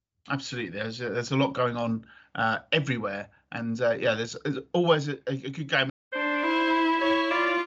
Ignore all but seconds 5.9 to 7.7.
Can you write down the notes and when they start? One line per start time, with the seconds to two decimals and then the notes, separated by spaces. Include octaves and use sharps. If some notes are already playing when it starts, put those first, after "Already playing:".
6.13 D4 C5
6.43 E4
7.01 E4 C#5
7.30 F4 D5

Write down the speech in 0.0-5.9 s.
Absolutely, there's a, there's a lot going on uh, everywhere, and uh, yeah, there's, there's always a, a, good game.